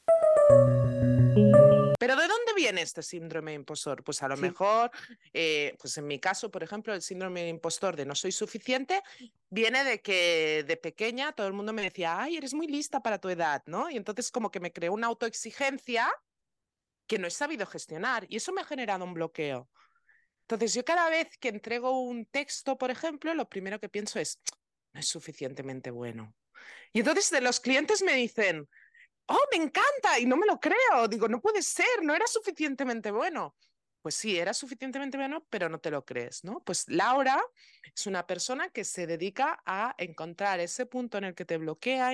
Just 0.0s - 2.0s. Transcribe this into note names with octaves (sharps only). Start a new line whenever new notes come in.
E5
D#5
D5
B2 C#5
B2
B2
B2
B2
G#3
C#3 D5
G#3